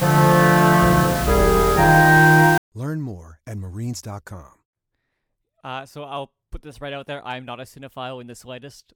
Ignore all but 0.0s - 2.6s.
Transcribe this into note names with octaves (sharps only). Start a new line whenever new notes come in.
D3 F3 A3
B1
E1 C2 G3 G#4
D#3 F4 G5 A#5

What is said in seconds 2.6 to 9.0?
Learn more at marines.com. Uh, so I'll put this right out there. I'm not a cinephile in the slightest.